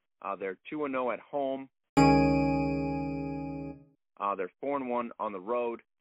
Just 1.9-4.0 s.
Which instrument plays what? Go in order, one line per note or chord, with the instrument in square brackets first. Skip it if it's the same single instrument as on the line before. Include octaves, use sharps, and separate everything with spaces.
[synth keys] C#2 D#3 C#4 G#4 D7 D#7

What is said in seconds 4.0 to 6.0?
Uh, they're four and one on the road.